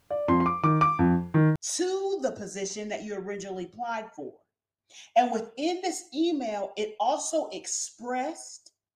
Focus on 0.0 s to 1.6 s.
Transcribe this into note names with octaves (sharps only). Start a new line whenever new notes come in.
D5
F2 C6
C6
D6
D#3 D6
D6
F2
D#3